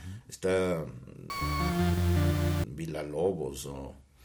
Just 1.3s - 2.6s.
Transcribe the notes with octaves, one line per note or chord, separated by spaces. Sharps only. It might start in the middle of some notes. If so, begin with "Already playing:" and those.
Already playing: C#6
D2
F3
F2
F2
D3
F2